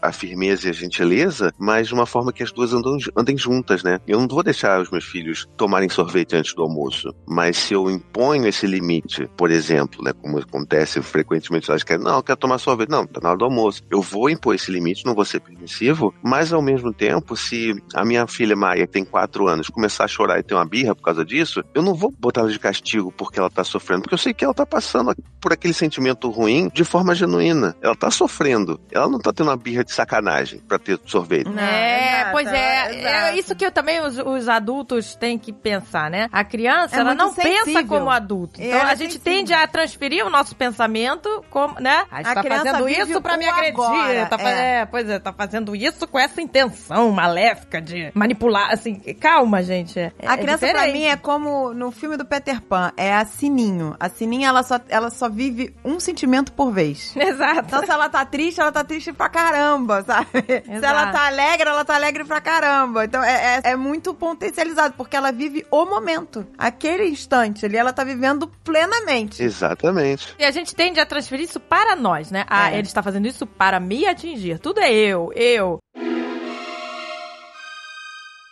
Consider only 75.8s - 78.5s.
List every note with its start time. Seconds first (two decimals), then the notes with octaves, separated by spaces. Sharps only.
75.93 B3 C4 E4 F4 G#4 A#4
76.39 D#5 F5 C6 C#6 E6 F6
77.51 D#6 G6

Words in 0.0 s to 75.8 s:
a firmeza e a gentileza, mas de uma forma que as duas andam, andem juntas, né? Eu não vou deixar os meus filhos tomarem sorvete antes do almoço, mas se eu imponho esse limite, por exemplo, né, como acontece frequentemente, elas querem, não, eu quero tomar sorvete, não, tá na hora do almoço. Eu vou impor esse limite, não vou ser permissivo, mas ao mesmo tempo, se a minha filha Maia, tem quatro anos, começar a chorar e ter uma birra por causa disso, eu não vou botar ela de castigo porque ela tá sofrendo, porque eu sei que ela tá passando por aquele sentimento ruim de forma genuína. Ela tá sofrendo. Ela não tá tendo uma birra de sacanagem pra ter sorvete. É, exato, pois é. exato. É isso que eu também os, os adultos têm que pensar, né? A criança, É ela não pensa sensível. como adulto. É, Então ela a é gente sensível. tende a transferir o nosso pensamento como, né? A gente A tá criança fazendo vive isso pra me agredir. agora, tá é. é, pois é, tá fazendo isso com essa intenção maléfica de manipular, assim. Calma, gente. É, A é criança, pra diferente. mim, é como no filme do Peter Pan, é a Sininho. A Sininho, ela só, ela só vive um sentimento por vez. Exato. Então, se ela tá triste, ela tá triste pra caramba, sabe? Se ela tá alegre, ela tá alegre pra caramba. Então, é, é, é muito potencializado, porque ela vive o momento. Aquele instante ali, ela tá vivendo plenamente. Exatamente. E a gente tende a transferir isso para nós, né? Ah, É. ele está fazendo isso para me atingir. Tudo é eu, eu.